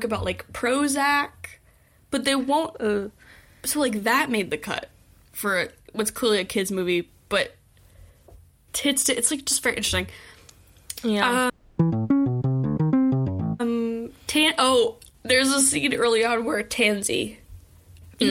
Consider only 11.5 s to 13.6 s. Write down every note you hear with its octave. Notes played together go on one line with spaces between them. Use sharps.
E3
A2
C#4
B2
C3
D2
D#3
C4
C3
F#2
A1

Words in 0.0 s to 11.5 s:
about like Prozac, but they won't. Uh, so, like, that made the cut for what's clearly a kids' movie, but tits. To, it's like just very interesting. yeah.